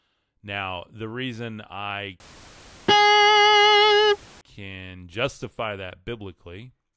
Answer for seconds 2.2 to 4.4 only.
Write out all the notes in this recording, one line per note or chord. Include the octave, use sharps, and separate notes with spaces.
G#4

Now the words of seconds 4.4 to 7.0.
can justify that biblically,